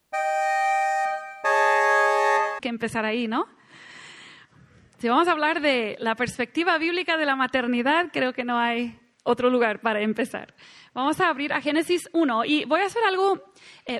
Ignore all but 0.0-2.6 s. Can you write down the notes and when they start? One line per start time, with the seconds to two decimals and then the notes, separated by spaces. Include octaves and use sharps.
0.13 D#5 G5
1.44 G#4 C#5 D#5 A5